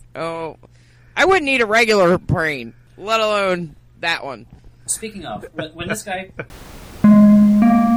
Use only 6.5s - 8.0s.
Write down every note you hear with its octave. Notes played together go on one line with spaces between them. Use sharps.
G#3
A#3